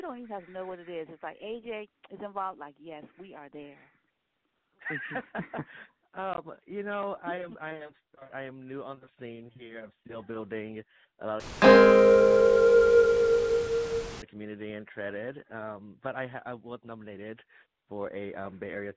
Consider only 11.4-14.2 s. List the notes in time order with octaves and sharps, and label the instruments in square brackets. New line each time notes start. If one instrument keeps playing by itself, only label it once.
[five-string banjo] G#3 C4 [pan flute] A#4